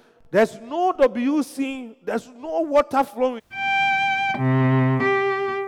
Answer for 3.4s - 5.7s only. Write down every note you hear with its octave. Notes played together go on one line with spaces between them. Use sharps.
G5
C3
G4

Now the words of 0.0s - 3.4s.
there's no WC, there's no water flowing.